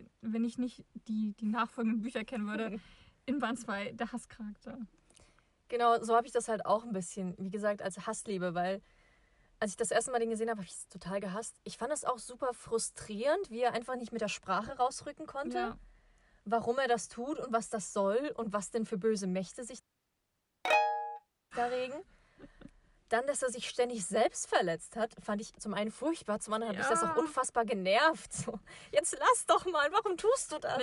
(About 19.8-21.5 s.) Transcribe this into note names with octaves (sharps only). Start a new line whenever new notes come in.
A#4 D#5 F#5 G#5